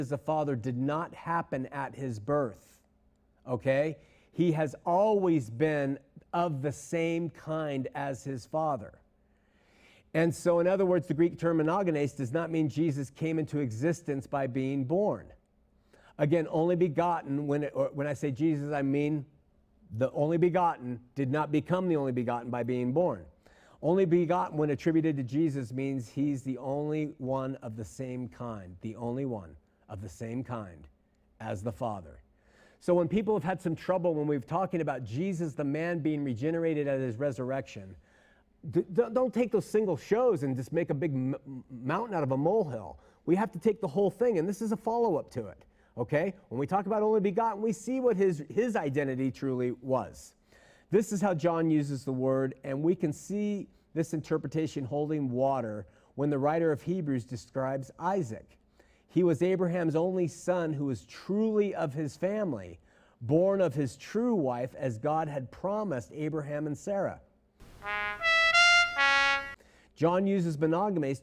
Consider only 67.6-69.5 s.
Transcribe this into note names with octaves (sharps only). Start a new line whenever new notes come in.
G#3
E5
F5
C#4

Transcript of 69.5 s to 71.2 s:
John uses monogenes